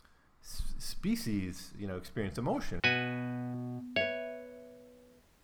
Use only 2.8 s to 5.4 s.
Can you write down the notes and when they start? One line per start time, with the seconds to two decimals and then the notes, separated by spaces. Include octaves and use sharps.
2.84 B2 F#4 B4 G#5
3.96 B4 C#5 E5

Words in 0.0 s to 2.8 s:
s- species you know experience emotion.